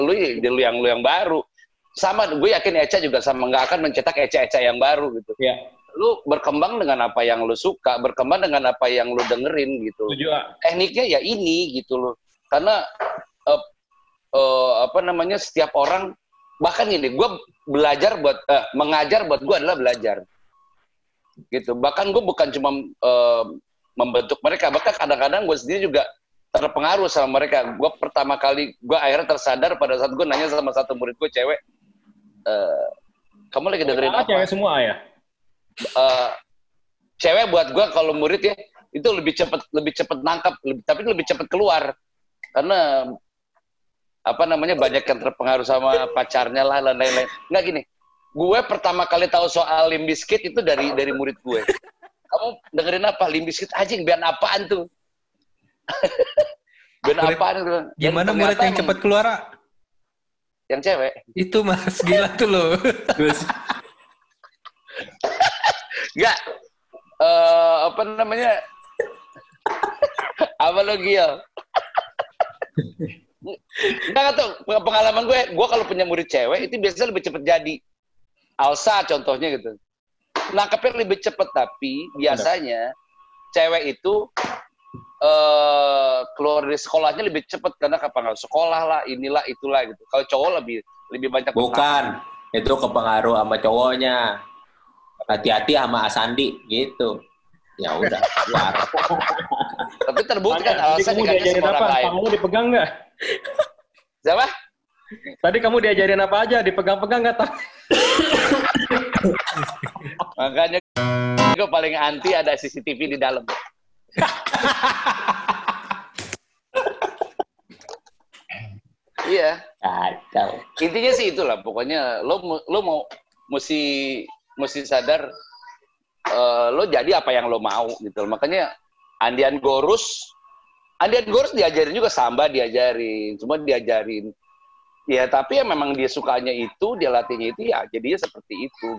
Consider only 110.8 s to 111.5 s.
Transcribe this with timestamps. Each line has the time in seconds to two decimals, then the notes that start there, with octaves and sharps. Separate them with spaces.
110.96 B2
111.38 G#3 C4 E4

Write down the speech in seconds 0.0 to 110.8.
lu jadi lu yang lu yang baru. Sama gue yakin Eca juga sama nggak akan mencetak Eca-Eca yang baru gitu. Ya, Lu berkembang dengan apa yang lu suka, berkembang dengan apa yang lu dengerin gitu setuju ah. tekniknya ya ini gitu loh karena eh, eh, apa namanya setiap orang bahkan ini gue belajar buat eh, mengajar buat gue adalah belajar gitu bahkan gue bukan cuma eh, membentuk mereka. Bahkan kadang-kadang gue sendiri juga terpengaruh sama mereka. Gue pertama kali gue akhirnya tersadar pada saat gue nanya sama satu murid gue cewek eh, kamu lagi dengerin Ah, apa? cewek semua ya. eh, cewek buat gua kalau murid ya itu lebih cepet lebih cepet nangkap lebih, tapi lebih cepet keluar. Karena apa namanya banyak yang terpengaruh sama pacarnya lah dan lain-lain. Nggak gini. Gue pertama kali tahu soal limbiskit itu dari dari murid gue kamu dengerin apa limbiskit aja biar apaan tuh biar Murid- apaan tuh Dan Gimana murid yang cepat keluar? Ah? yang cewek Itu mas gila tuh loh. Enggak. Eh apa namanya? apa lo Gil? Enggak tuh pengalaman gue, gue kalau punya murid cewek itu biasanya lebih cepet jadi. Alsa contohnya gitu. Nangkepnya lebih cepet tapi biasanya cewek itu eh keluar dari sekolahnya lebih cepet karena kapan sekolah lah inilah itulah gitu. Kalau cowok lebih lebih banyak. Bukan, itu kepengaruh sama cowoknya. Hati-hati sama Asandi gitu. Ya udah, keluar. Tapi terbukti kan alasan kamu dikasih sama orang lain. Kamu dipegang nggak? Siapa? Tadi kamu diajarin apa aja? Dipegang-pegang nggak tahu? Makanya